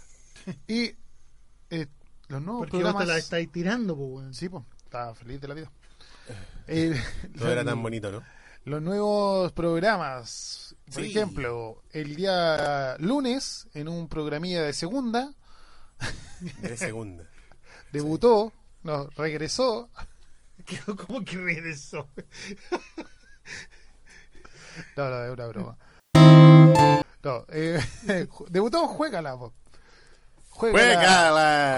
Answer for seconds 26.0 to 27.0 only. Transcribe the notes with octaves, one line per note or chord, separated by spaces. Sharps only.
D#3 C4 E4 C5
D3 A5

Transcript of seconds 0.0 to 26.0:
Y eh, los nuevos Porque vos te programas... la estáis tirando, pues, weón. Sí, pues, estaba feliz de la vida. Eh, Todo era tan bonito, ¿no? Los nuevos programas, por Sí. ejemplo, el día lunes, en un programilla de segunda, De segunda. debutó, no, regresó, ¿Cómo que regresó? no, no, es una broma.